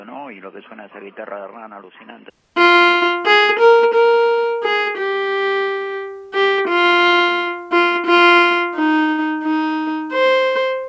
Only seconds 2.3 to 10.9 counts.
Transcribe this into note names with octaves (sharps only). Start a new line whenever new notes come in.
F4
G#4
A#4
A#4
G#4
G4
G4
F4
F4
F4
D#4
D#4
C5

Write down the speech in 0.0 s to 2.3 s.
¿no? Y lo que suena esa guitarra de Hernán alucinante